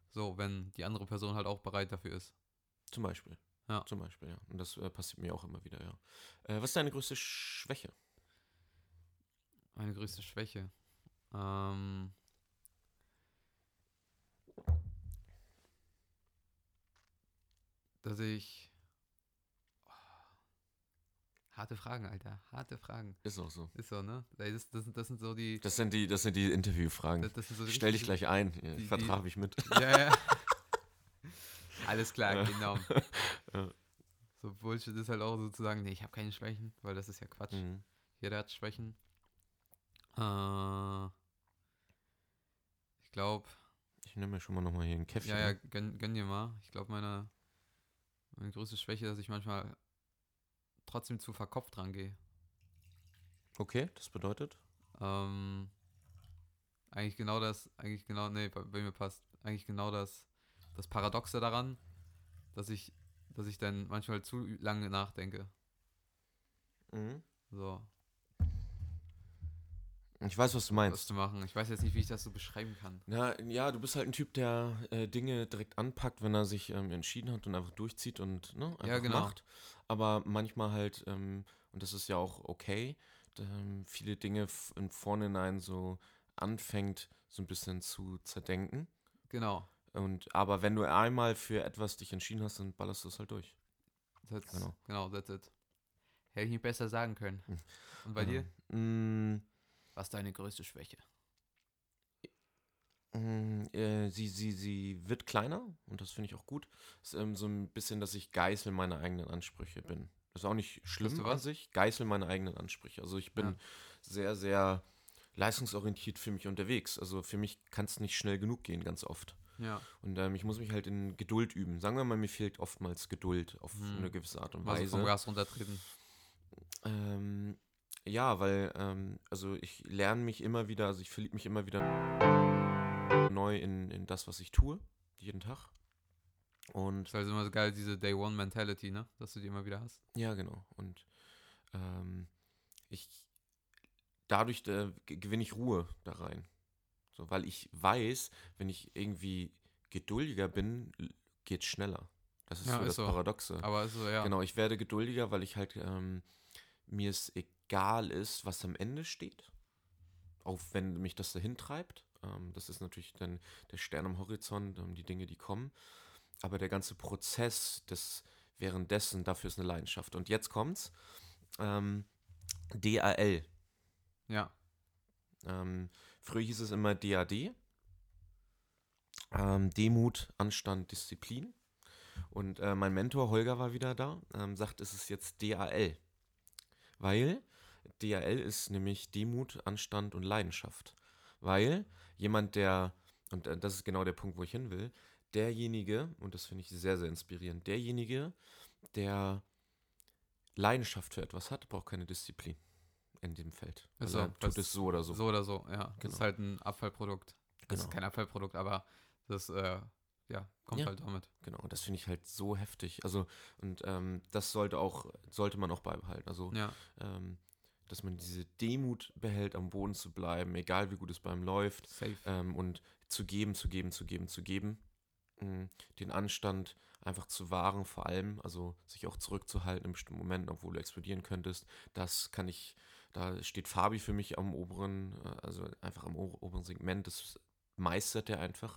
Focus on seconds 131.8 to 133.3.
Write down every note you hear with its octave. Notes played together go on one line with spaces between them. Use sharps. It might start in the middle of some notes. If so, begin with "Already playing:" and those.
Already playing: C2 C3 E3
G2 D3 A4 C5
D3 G4 B4